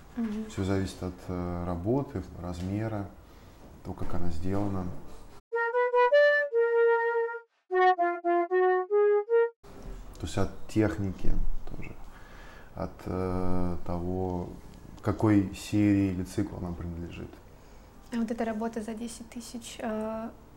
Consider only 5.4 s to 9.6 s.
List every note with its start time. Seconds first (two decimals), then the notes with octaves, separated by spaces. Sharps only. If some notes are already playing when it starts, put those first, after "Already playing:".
5.52 A#4
5.72 B4
5.92 B4
6.12 D5
6.51 A#4
7.71 F#4
7.96 F4
8.23 F4
8.50 F#4
8.89 G#4
9.29 A#4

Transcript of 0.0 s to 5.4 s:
Угу. Все зависит от э, работы, размера, то, как она сделана,